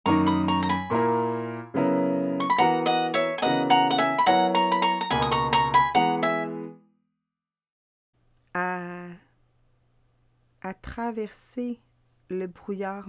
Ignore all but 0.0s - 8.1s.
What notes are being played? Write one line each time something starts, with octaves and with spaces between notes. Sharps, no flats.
F#2 D#3 A#3 D#4 A#4 A#5 C#6
B5 D#6
A#5 C#6
A#5
G#5 B5
A#2 A#3 E4 A#4
C#3 F#3 B3 E4 A#4
C#6
B5
E3 B3 F#4 A#4 F#5 A#5
D#5 F#5
C#5 E5
G#5
C#3 E3 B3 F#4 A#4 D#5 F#5
F#5 A#5
F#5
E5 G#5
B5
F#3 B3 E4 A#4 C#5 F#5 A#5
A#5 C#6
B5
A#5 C#6
A#5
C#2 B2 A#3 G#5 B5
D#6
A#5 C#6
A#5 C#6
G#5 B5
E3 G#3 B3 F#5 A#5
E5 G#5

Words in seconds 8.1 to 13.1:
à à traverser le brouillard